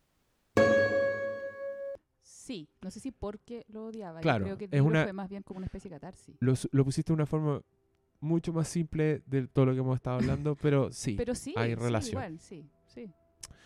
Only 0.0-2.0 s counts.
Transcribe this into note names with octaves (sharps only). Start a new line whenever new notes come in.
C#5